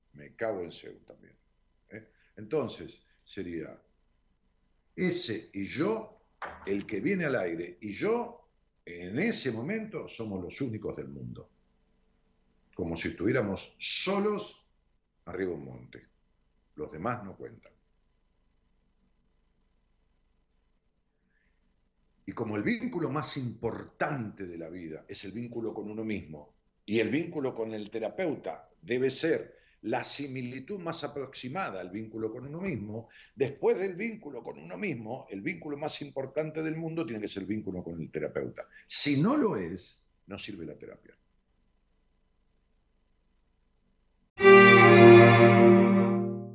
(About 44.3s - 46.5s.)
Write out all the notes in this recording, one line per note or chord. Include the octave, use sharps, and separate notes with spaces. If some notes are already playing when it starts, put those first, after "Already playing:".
A#2 G3 G4
F4